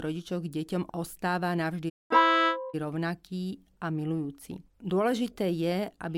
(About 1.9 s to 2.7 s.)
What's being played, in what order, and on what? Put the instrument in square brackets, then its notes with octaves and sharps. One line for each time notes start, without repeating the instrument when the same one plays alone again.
[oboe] E4 [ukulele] C5 B5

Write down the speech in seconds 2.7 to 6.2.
rovnaký a milujúci. Dôležité je, aby